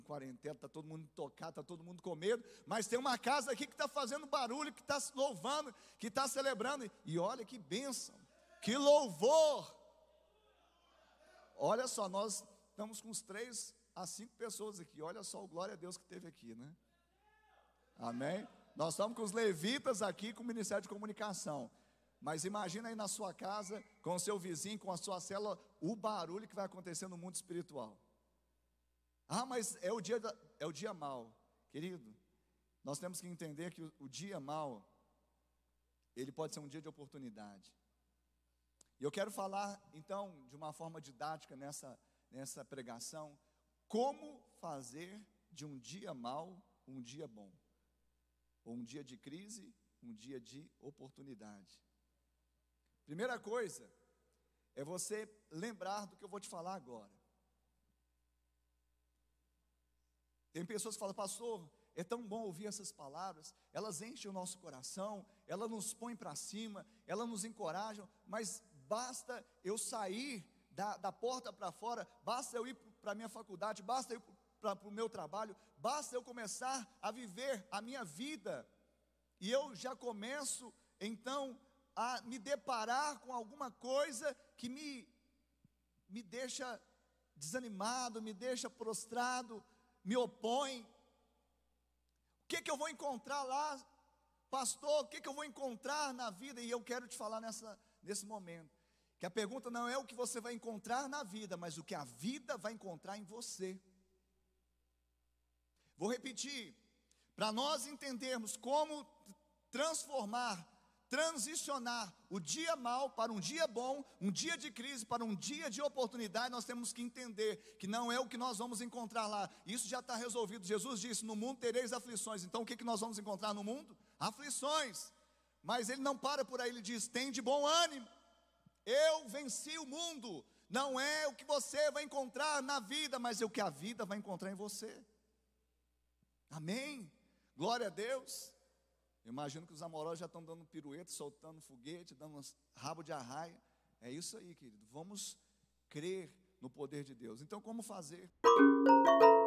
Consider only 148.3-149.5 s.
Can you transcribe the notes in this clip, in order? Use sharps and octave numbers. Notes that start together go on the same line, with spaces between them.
F4 A#4 B5 C6 D6
C#4 G4 G#4
C5 A#5
F4 E5 C#6
A4 B4 E5 A#5 B5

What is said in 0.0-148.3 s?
quarentena, está todo mundo tocado, está todo mundo com medo, mas tem uma casa aqui que está fazendo barulho, que está louvando, que está celebrando. E olha que bênção, que louvor! Olha só, nós estamos com uns três a cinco pessoas aqui. Olha só o glória a Deus que teve aqui, né? Amém? Nós estamos com os levitas aqui com o Ministério de Comunicação. Mas imagina aí na sua casa, com o seu vizinho, com a sua célula, o barulho que vai acontecer no mundo espiritual. Ah, mas é o dia, da, é o dia mal. Querido, nós temos que entender que o, o dia mal, ele pode ser um dia de oportunidade. E eu quero falar, então, de uma forma didática nessa, nessa pregação, como fazer de um dia mal um dia bom. Ou um dia de crise, um dia de oportunidade. Primeira coisa é você lembrar do que eu vou te falar agora. Tem pessoas que falam, pastor, é tão bom ouvir essas palavras, elas enchem o nosso coração, elas nos põem para cima, elas nos encorajam, mas basta eu sair da, da porta para fora, basta eu ir para a minha faculdade, basta eu ir para o meu trabalho, basta eu começar a viver a minha vida, e eu já começo então a me deparar com alguma coisa que me, me deixa desanimado, me deixa prostrado, me opõe. O que, que eu vou encontrar lá, pastor? O que, que eu vou encontrar na vida? E eu quero te falar nessa, nesse momento. Que a pergunta não é o que você vai encontrar na vida, mas o que a vida vai encontrar em você. Vou repetir, para nós entendermos como transformar, transicionar o dia mal para um dia bom, um dia de crise para um dia de oportunidade, nós temos que entender que não é o que nós vamos encontrar lá, isso já está resolvido. Jesus disse: No mundo tereis aflições, então o que, que nós vamos encontrar no mundo? Aflições, mas ele não para por aí, ele diz: Tem de bom ânimo, eu venci o mundo. Não é o que você vai encontrar na vida, mas é o que a vida vai encontrar em você. Amém? Glória a Deus. Imagino que os amorosos já estão dando pirueta, soltando foguete, dando rabo de arraia. É isso aí, querido. Vamos crer no poder de Deus. Então, como fazer